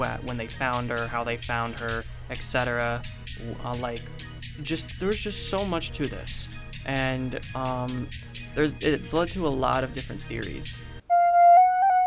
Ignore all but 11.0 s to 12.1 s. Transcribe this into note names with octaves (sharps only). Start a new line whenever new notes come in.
F5
F5
F#5
G5
F#5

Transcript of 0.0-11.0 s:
when they found her, how they found her, etc. Uh, like, just there's just so much to this, and um, there's it's led to a lot of different theories.